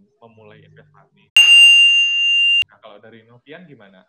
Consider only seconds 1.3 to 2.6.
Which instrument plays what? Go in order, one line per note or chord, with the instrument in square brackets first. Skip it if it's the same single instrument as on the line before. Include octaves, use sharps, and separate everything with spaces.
[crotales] F7